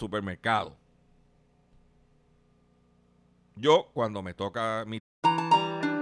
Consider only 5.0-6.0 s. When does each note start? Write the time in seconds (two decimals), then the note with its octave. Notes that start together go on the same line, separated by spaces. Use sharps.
5.24 E3 A#5
5.38 A5
5.51 G3 A#5
5.83 D4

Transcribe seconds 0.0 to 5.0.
supermercados. Yo, cuando me toca mi